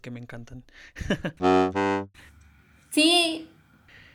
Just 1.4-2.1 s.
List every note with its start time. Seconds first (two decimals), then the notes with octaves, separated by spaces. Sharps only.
1.42 F#2
1.75 G2